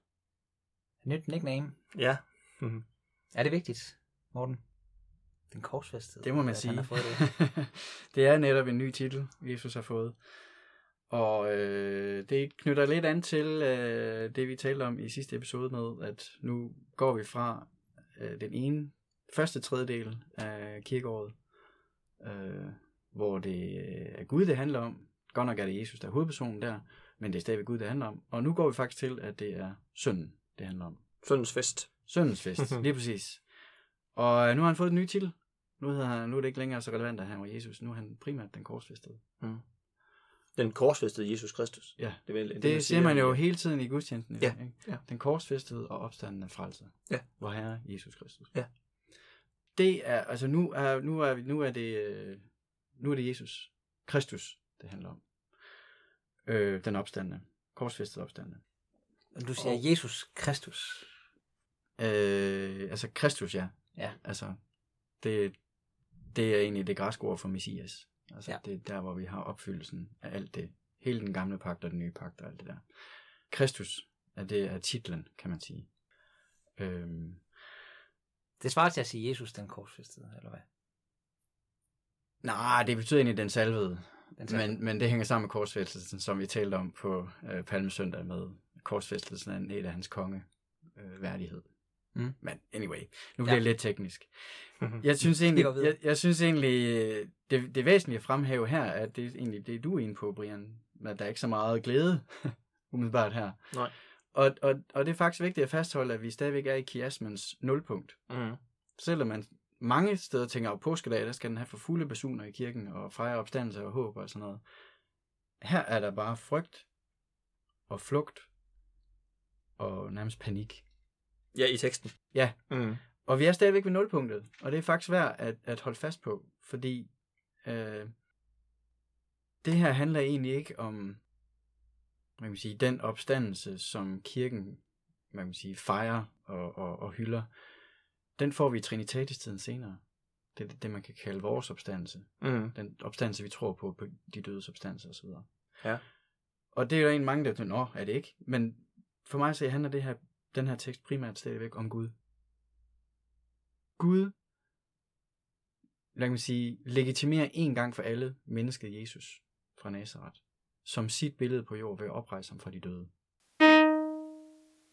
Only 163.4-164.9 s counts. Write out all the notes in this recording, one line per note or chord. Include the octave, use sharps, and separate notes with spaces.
D#4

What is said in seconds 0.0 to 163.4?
Et nyt nickname. Ja. Mhm. Er det vigtigt, Morten? Den korsfæstede. Det må man sige. Han har fået det. det er netop en ny titel, Jesus har fået. Og øh, det knytter lidt an til øh, det, vi talte om i sidste episode med, at nu går vi fra øh, den ene, første tredjedel af kirkeåret, øh, hvor det øh, er Gud, det handler om. Godt nok er det Jesus, der er hovedpersonen der, men det er stadigvæk Gud, det handler om. Og nu går vi faktisk til, at det er synden, det handler om. Søndens fest. Søndens fest, lige præcis. Og øh, nu har han fået en ny titel. Nu, hedder han, nu er det ikke længere så relevant, at han var Jesus. Nu er han primært den korsfæstede. Den korsfæstede Jesus Kristus. Ja, Det, er vel, det, det siger man jo hele tiden i gudstjenesten. Ja, ikke? ja. Den korsfæstede og opstandende frelser. Ja. Hvor Herre Jesus Kristus. Ja. Det er, altså nu er, nu er, nu er det, øh, nu er det Jesus Kristus, det handler om. Øh, den opstandende. Korsfæstede opstandende. Du siger Jesus Kristus. Øh, altså Kristus, ja. Ja. Altså, det, det er egentlig det græske ord for Messias. Altså, Ja. det er der, hvor vi har opfyldelsen af alt det. Hele den gamle pagt og den nye pagt og alt det der. Kristus, er det er titlen, kan man sige. Øhm, Det svarer til at sige Jesus den korsfæstede, eller hvad? nej, det betyder egentlig den salvede. Den salvede. Men, men det hænger sammen med korsfæstelsen, som vi talte om på øh, Palmesøndag med korsfæstelsen af en del af hans konge øh, værdighed. Mm. Men anyway, nu bliver Ja. det lidt teknisk. Jeg synes egentlig, jeg, jeg synes egentlig øh, det, det væsentlige at fremhæve her, er, at det er egentlig det, du er inde på, Brian. At der er ikke så meget glæde, umiddelbart her. Nej. Og, og, og det er faktisk vigtigt at fastholde, at vi stadigvæk er i kiasmens nulpunkt. Mm. Selvom man mange steder tænker at påskedag, der skal den have for fulde basuner i kirken, og fejre opstandelse og håb og sådan noget. Her er der bare frygt og flugt og nærmest panik. Ja, i teksten. Ja, Mm. og vi er stadigvæk ved nulpunktet, og det er faktisk værd at, at holde fast på, fordi øh, det her handler egentlig ikke om hvad kan man sige, den opstandelse, som kirken hvad kan man sige, fejrer og, og, og hylder. Den får vi i Trinitatis-tiden senere. Det er det, det, man kan kalde vores opstandelse. Mm. Den opstandelse, vi tror på, på de dødes opstandelse osv. Ja. Og det er jo en mange, der tænker, nå, er det ikke? Men for mig så handler det her, den her tekst primært stadigvæk om Gud. Gud, lad mig sige, legitimerer en gang for alle mennesket Jesus fra Nazareth, som sit billede på jord ved at oprejse ham fra de døde.